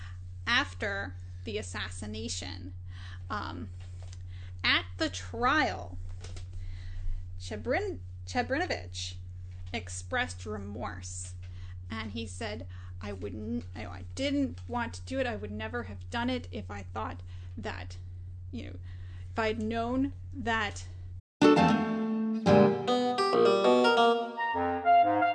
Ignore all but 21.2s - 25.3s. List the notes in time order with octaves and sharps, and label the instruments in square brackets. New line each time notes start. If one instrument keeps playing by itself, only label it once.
[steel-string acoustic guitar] D4 F#4 A4
E2 A3 C4 F5 A5
A3
A#2 D3 G3 G#3
[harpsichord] B3
G4
A#1
G3
B2
A#4
A#3
[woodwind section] A#5
F2
F5
G#2
F5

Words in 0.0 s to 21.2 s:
after the assassination. Um, at the trial, Chebrin- Chebrinovich expressed remorse and he said, "I wouldn't. I, I didn't want to do it. I would never have done it if I thought that, you know, if I had known that